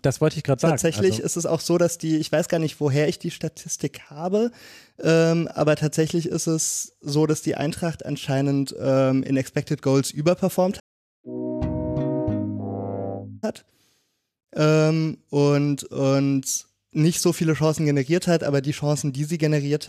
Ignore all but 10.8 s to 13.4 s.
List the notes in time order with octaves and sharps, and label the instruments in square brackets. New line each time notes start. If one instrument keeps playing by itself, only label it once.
[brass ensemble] B2 D#4
[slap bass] C2 F2 A#2
C#3 C4
G#2 G#3 C4
[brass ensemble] A#1 G2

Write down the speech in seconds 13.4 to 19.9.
hat ähm, und, und nicht so viele Chancen generiert hat, aber die Chancen, die sie generiert